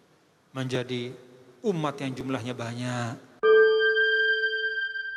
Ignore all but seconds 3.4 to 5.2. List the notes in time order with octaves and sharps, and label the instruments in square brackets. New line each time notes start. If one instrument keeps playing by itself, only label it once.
[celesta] A4 [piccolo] G6